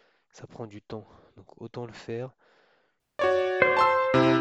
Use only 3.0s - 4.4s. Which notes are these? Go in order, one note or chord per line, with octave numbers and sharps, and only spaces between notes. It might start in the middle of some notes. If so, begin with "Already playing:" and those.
F#4 C#5 D5
C5
A5 C6 E6
C3 E4